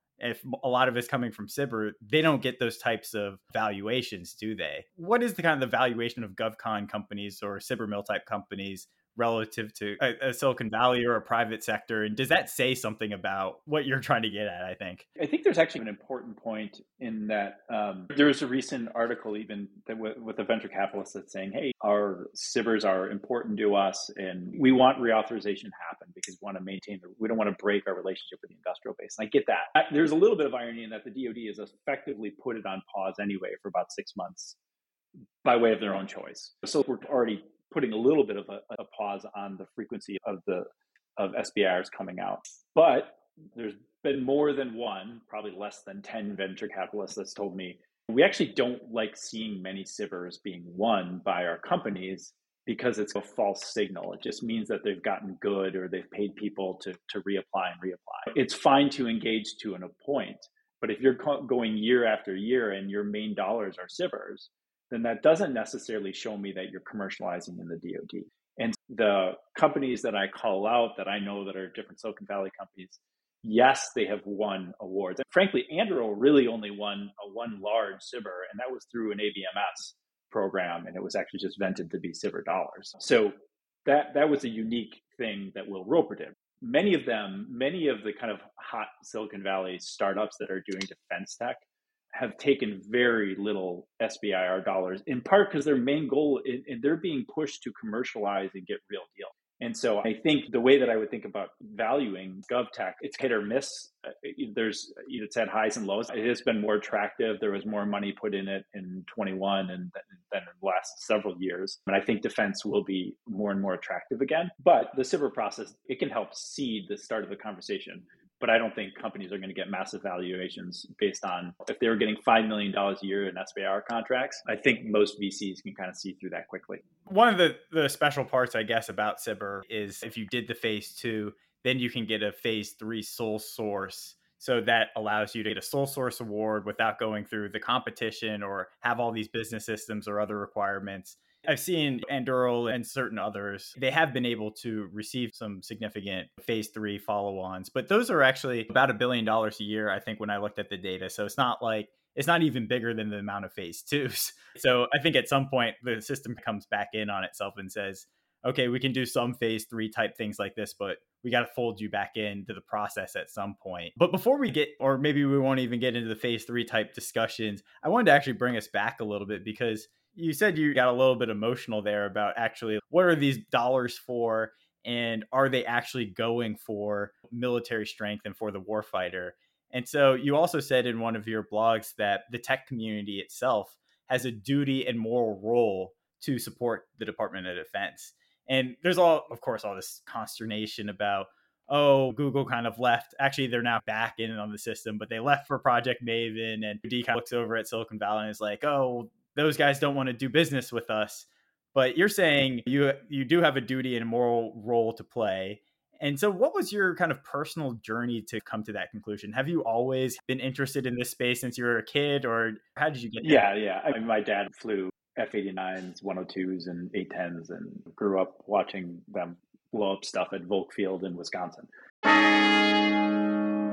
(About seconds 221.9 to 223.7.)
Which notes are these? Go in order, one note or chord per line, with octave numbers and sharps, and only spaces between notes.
G#3 C#4 D#4 G#4 A4 D#5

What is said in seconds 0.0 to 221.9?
if a lot of it's coming from SBIR, they don't get those types of valuations, do they? What is the kind of the valuation of GovCon companies or SBIR mill type companies relative to a, a, Silicon Valley or a private sector? And does that say something about what you're trying to get at? I think. I think there's actually an important point in that um, there was a recent article even with, with a venture capitalist that's saying, "Hey, our SBIRs are important to us, and we want reauthorization to happen because we want to maintain. We don't want to break our relationship with the industrial base." And I get that. There's a little bit of irony in that the DoD has effectively put it on pause anyway for about six months by way of their own choice. So we're already putting a little bit of a, a pause on the frequency of the of SBIRs coming out. But there's been more than one, probably less than 10 venture capitalists that's told me we actually don't like seeing many SBIRs being won by our companies because it's a false signal. It just means that they've gotten good or they've paid people to, to reapply and reapply. It's fine to engage to an, a point, but if you're going year after year and your main dollars are SBIRs, then that doesn't necessarily show me that you're commercializing in the DoD. And the companies that I call out that I know that are different Silicon Valley companies, yes, they have won awards. And frankly, Anduril really only won a one large SBIR, and that was through an ABMS program, and it was actually just vented to be SBIR dollars. So that that was a unique thing that Will Roper did. Many of them, many of the kind of hot Silicon Valley startups that are doing defense tech have taken very little SBIR dollars, in part because their main goal, and they're being pushed to commercialize and get real deal. And so I think the way that I would think about valuing GovTech, it's hit or miss. Uh, there's, it's had highs and lows. It has been more attractive. There was more money put in it in 21 and than the last several years. And I think defense will be more and more attractive again. But the SBIR process, it can help seed the start of the conversation but I don't think companies are going to get massive valuations based on if they were getting $5 million a year in SBIR contracts. I think most VCs can kind of see through that quickly. One of the, the special parts, I guess, about SBIR is if you did the phase two, then you can get a phase three sole source. So that allows you to get a sole source award without going through the competition or have all these business systems or other requirements. I've seen Anduril and certain others, they have been able to receive some significant phase three follow ons, but those are actually about a billion dollars a year, I think, when I looked at the data. So it's not like it's not even bigger than the amount of phase twos. So I think at some point the system comes back in on itself and says, okay, we can do some phase three type things like this, but we got to fold you back into the process at some point. But before we get, or maybe we won't even get into the phase three type discussions, I wanted to actually bring us back a little bit because you said you got a little bit emotional there about actually what are these dollars for and are they actually going for military strength and for the warfighter? And so you also said in one of your blogs that the tech community itself has a duty and moral role to support the Department of Defense. And there's all, of course, all this consternation about, oh, Google kind of left. Actually, they're now back in on the system, but they left for Project Maven. And D kind of looks over at Silicon Valley and is like, oh, those guys don't want to do business with us. But you're saying you you do have a duty and a moral role to play. And so, what was your kind of personal journey to come to that conclusion? Have you always been interested in this space since you were a kid, or how did you get there? Yeah, yeah. I mean, my dad flew F 89s, 102s, and A10s, and grew up watching them blow up stuff at Volk Field in Wisconsin.